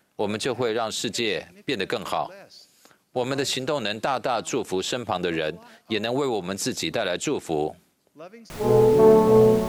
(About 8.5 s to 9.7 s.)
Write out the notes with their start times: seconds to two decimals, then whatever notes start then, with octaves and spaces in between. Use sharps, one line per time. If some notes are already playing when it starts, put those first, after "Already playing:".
8.59 B2 G#3 A4
8.92 D3 F#3 A3
9.25 B2 F#3 A3